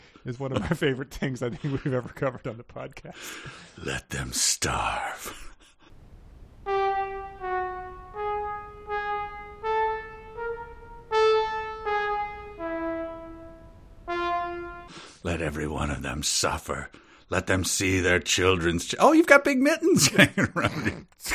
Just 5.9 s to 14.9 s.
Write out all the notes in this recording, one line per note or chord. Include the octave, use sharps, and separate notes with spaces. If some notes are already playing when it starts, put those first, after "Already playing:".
G4
F#4
G#4
G#4
A4
A#4
A4
G#4
E4
F4